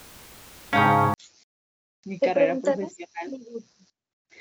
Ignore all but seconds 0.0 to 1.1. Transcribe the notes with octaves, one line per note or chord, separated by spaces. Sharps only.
G#2 C#3 C#4 F5 G5 A5 A#5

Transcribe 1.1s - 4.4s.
mi carrera profesional.